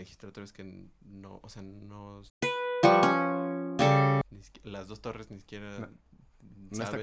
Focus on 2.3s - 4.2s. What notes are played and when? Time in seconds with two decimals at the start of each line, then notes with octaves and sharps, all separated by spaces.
2.42 B4
2.83 F3 G3 F#5 C#6
3.03 C#4
3.79 C#3 G3 A4